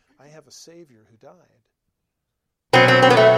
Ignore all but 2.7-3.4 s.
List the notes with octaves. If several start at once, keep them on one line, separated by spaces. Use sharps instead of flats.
B2 F#3 C4
C4
C4
B3
A3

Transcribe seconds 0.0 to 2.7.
I have a Savior who died.